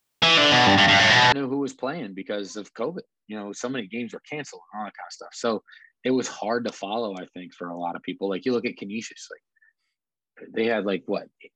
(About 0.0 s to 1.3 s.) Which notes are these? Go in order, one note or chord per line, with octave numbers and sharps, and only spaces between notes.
E3
D3
B2
G2
G2
G2
A2
B2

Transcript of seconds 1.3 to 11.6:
knew who was playing because of COVID. You know, so many games were canceled and all that kind of stuff. So it was hard to follow, I think, for a lot of people. Like you look at Canisius, like they had like what